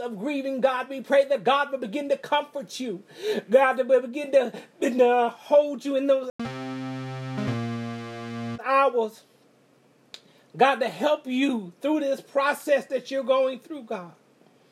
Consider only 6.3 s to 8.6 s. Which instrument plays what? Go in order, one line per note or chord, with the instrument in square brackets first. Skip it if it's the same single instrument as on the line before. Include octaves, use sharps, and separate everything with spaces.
[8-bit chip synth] A#3
C3 C4
G#3
A#2 A#3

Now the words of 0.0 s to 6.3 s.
of grieving, God, we pray that God will begin to comfort you. God, that will begin to, to hold you in those